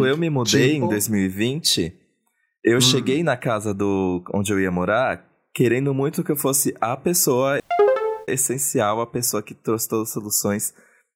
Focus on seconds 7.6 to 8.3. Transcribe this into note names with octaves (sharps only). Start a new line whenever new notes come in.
F5
G#4
C5
A4